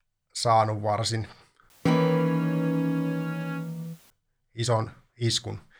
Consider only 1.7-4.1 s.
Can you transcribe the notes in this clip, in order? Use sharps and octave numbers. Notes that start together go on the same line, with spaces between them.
D#3 E3 A#3 C#4 B4